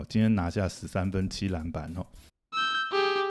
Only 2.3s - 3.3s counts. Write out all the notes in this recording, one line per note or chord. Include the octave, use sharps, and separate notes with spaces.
E6 G6
G4 G#4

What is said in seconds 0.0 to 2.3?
今天拿下十三分、七篮板哦。